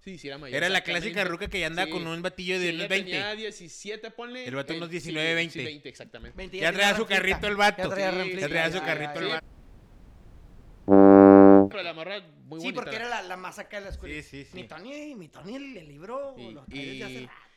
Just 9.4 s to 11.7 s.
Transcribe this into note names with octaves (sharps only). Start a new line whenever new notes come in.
G2